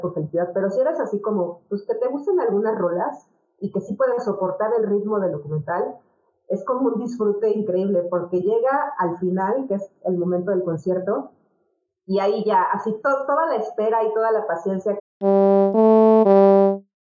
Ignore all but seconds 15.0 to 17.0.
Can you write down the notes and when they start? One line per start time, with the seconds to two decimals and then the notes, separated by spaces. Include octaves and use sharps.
15.23 G3
15.75 A3
16.25 G3